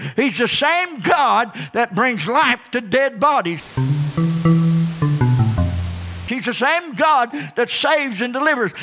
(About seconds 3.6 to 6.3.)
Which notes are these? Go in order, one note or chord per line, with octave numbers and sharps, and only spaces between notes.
C3
D3
E3
E3
D3
B2
A2
F2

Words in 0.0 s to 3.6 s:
He's the same God that brings life to dead bodies.